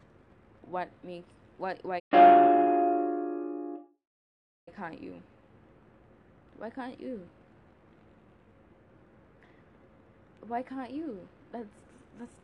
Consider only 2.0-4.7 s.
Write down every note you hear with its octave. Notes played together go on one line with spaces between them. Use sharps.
D4 F4 F#4 G#4 C#5 F5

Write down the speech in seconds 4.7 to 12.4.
can't you why can't you why can't you that's that's